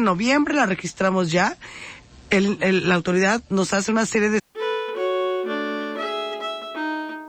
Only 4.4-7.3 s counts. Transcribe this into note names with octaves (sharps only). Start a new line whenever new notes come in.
A4 B4
F#4 C#5
A3 D4
G#4 E5
E5
D#4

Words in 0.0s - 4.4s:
en noviembre la registramos ya, el, el- la autoridad nos hace una serie de